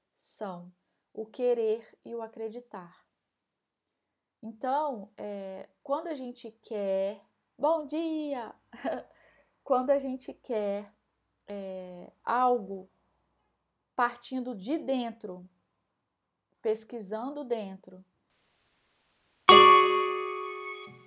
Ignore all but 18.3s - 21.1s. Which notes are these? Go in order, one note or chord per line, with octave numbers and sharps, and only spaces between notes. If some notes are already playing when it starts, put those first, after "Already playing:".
F#4 G#4 D5 C#6